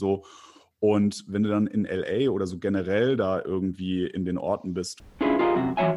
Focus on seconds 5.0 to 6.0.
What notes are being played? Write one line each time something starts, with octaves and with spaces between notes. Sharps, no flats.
C#4 D4 E4 F4 G#4 B4
F4 G4 G#4 A#4 D#5 F5
F#2 C3 F#4
E3 F#3 F#4 C#5 E5 G#5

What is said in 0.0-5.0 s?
so. Und wenn du dann in LA oder so generell da irgendwie in den Orten bist,